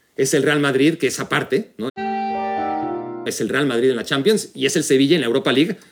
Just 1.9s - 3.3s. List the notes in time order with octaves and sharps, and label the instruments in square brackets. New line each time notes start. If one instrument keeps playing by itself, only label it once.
[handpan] A3 [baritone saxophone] G4
[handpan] A#4 D5
D#4 E5 F#5
B2 D#4 F4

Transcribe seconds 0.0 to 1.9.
es el Real Madrid, que es aparte, ¿no?